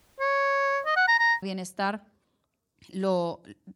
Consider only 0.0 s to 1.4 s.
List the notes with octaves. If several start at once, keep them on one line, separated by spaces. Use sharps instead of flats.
C#5
D#5
F#5
A#5
A#5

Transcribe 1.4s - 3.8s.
Bienestar, lo,